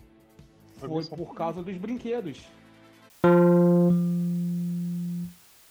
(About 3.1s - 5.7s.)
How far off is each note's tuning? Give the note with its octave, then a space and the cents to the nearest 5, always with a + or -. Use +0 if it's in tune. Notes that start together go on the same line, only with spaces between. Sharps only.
F3 +0
F3 -5